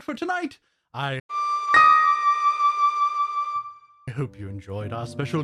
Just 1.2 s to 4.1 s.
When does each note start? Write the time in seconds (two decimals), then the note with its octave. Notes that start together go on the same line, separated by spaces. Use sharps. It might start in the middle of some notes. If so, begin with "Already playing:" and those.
1.31 D6
1.74 D6 D#6 A#6